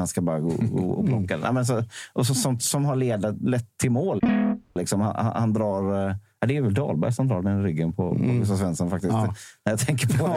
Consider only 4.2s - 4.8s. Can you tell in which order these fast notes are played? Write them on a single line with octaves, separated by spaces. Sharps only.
A#3 B3 G#3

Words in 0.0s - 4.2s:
Han ska bara gå, gå och plocka Ja, men så, och så, sånt som har ledat, lett till mål.